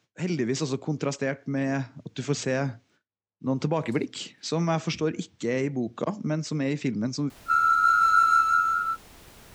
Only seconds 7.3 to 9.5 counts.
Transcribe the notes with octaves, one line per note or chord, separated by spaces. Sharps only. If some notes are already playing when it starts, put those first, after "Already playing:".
E6 F6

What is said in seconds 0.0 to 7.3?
heldigvis også kontrastert med at du får se noen tilbakeblikk, som jeg forstår ikke er i boka, men som er i filmen, som